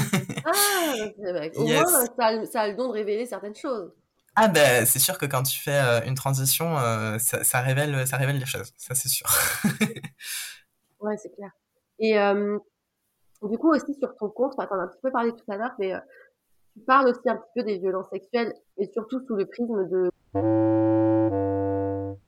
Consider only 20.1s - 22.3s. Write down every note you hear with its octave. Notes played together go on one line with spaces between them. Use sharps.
G2
A2
G2